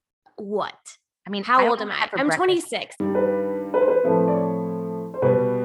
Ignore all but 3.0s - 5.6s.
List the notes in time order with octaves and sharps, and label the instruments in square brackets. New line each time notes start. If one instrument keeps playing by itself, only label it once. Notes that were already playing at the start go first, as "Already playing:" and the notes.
Already playing: [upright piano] G2 D#3 G3
B4
B4
C5
B4
A2 F3 A3 C4
D5
C#5
C5
B2 G3 B3 B4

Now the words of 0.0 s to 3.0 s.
what. I mean, how I old am I? I'm breakfast. 26.